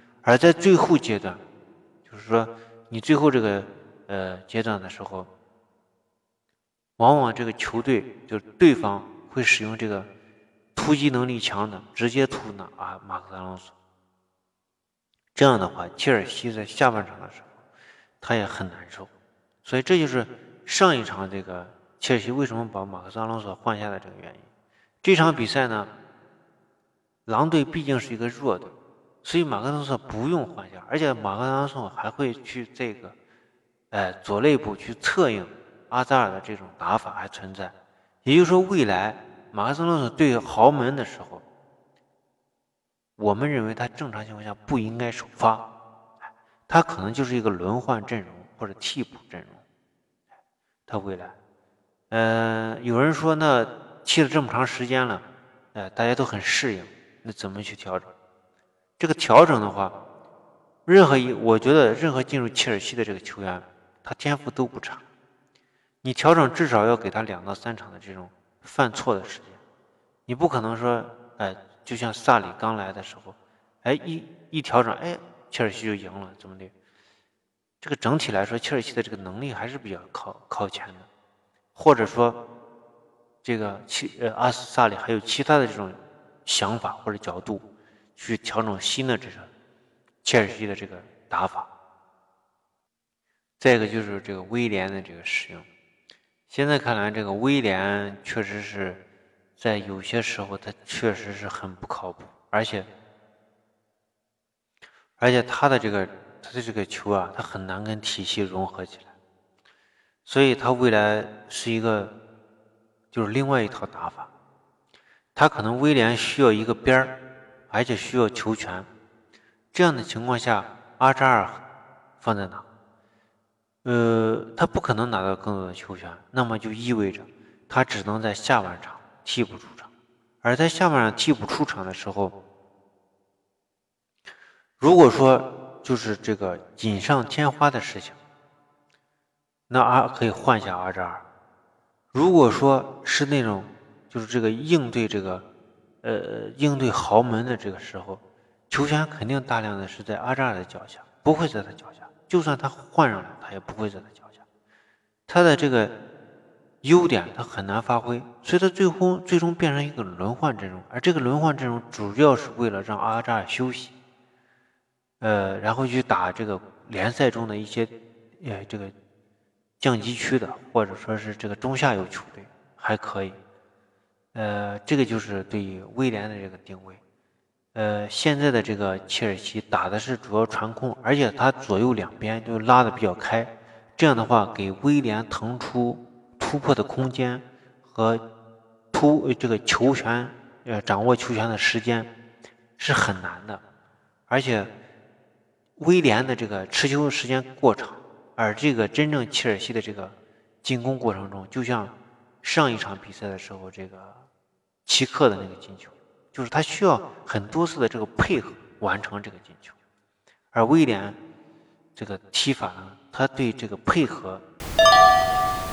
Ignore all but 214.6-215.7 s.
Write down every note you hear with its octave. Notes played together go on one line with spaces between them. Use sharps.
E5
D6
F#5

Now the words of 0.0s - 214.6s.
而在最后阶段，就是说你最后这个呃阶段的时候，往往这个球队就对方会使用这个突击能力强的直接突呢啊马克萨隆索，这样的话切尔西在下半场的时候他也很难受，所以这就是上一场这个切尔西为什么把马克萨隆索换下的这个原因。这场比赛呢？狼队毕竟是一个弱队，所以马克桑索不用换下，而且马克桑索还会去这个，呃，左肋部去策应阿扎尔的这种打法还存在。也就是说，未来马克桑索对豪门的时候，我们认为他正常情况下不应该首发，他可能就是一个轮换阵容或者替补阵容。他未来，嗯，有人说那踢了这么长时间了，哎，大家都很适应。那怎么去调整？这个调整的话，任何一，我觉得任何进入切尔西的这个球员，他天赋都不差。你调整至少要给他两到三场的这种犯错的时间。你不可能说，哎，就像萨里刚来的时候，哎，一一调整，哎，切尔西就赢了，怎么的？这个整体来说，切尔西的这个能力还是比较靠靠前的。或者说，这个其呃阿斯萨里还有其他的这种。想法或者角度去调整新的这个切尔西的这个打法。再一个就是这个威廉的这个使用，现在看来这个威廉确实是在有些时候他确实是很不靠谱，而且而且他的这个他的这个球啊，他很难跟体系融合起来，所以他未来是一个就是另外一套打法。他可能威廉需要一个边儿，而且需要球权。这样的情况下，阿扎尔放在哪？呃，他不可能拿到更多的球权，那么就意味着他只能在下半场替补出场。而在下半场替补出场的时候，如果说就是这个锦上添花的事情，那阿可以换下阿扎尔。如果说是那种。就是这个应对这个，呃，应对豪门的这个时候，球权肯定大量的是在阿扎尔的脚下，不会在他脚下。就算他换上来，他也不会在他脚下。他的这个优点他很难发挥，所以他最后最终变成一个轮换阵容。而这个轮换阵容主要是为了让阿扎尔休息，呃，然后去打这个联赛中的一些，呃，这个降级区的，或者说是这个中下游球队还可以。呃，这个就是对于威廉的这个定位。呃，现在的这个切尔西打的是主要传控，而且他左右两边都拉的比较开，这样的话给威廉腾出突破的空间和突这个球权呃掌握球权的时间是很难的，而且威廉的这个持球时间过长，而这个真正切尔西的这个进攻过程中，就像上一场比赛的时候这个。齐克的那个进球，就是他需要很多次的这个配合完成这个进球，而威廉这个踢法呢，他对这个配合